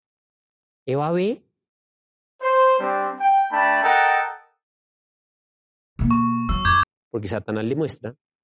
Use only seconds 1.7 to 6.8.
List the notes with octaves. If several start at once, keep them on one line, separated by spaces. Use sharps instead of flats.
C5
G3 C4 D4
G5
A3 D4 G5 A5 B5
A4 A#4 D#5 F#5 G5 A#5
B2 A#3
C#6
F#3 E6
F2 D6 G6 G#6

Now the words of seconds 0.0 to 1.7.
Eva ve,